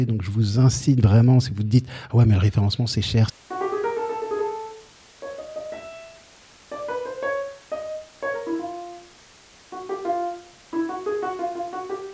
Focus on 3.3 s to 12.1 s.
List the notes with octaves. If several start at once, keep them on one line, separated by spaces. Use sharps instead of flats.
F#4
G4
G#4
A#4
A4
A4
A4
G#4
A4
C#5
D#5
D#5
E5
D5
B4
C5
C#5
D#5
C#5
A#4
E4
F4
F#4
G4
F4
E4
F#4
G#4
F#4
F4
F4
F#4
G4